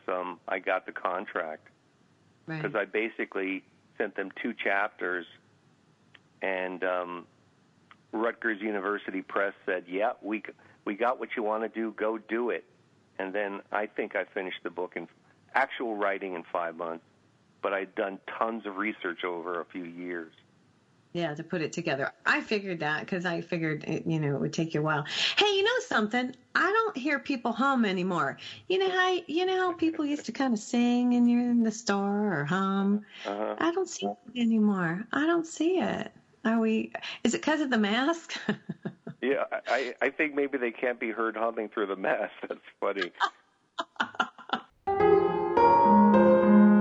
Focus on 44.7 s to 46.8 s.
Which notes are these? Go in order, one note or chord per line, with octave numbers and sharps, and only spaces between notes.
G4
F3 G#4
F3
C#4 A#4
G#3
F3 C5
G#3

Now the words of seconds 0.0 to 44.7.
um I got the contract Right. because I basically sent them two chapters, and um, Rutgers University Press said, "Yeah, we we got what you want to do. Go do it." And then I think I finished the book in actual writing in five months, but I'd done tons of research over a few years. Yeah, to put it together. I figured that because I figured, it, you know, it would take you a while. Hey, you know something? I don't hear people hum anymore. You know how you know how people used to kind of sing and you're in the store or hum. Uh-huh. I don't see it anymore. I don't see it. Are we? Is it because of the mask? Yeah, I I think maybe they can't be heard humming through the mask. That's funny. It's